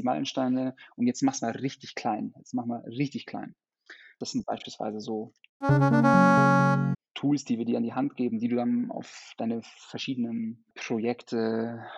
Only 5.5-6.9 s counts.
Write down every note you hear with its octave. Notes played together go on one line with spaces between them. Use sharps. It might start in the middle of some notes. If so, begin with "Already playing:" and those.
C#4
C#3 D4
C#4
A#3 D4
C#4
F#3
C#3
C#3